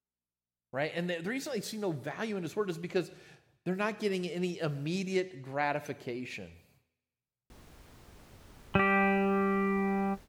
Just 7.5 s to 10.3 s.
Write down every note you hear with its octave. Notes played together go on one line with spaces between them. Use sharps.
G3 G4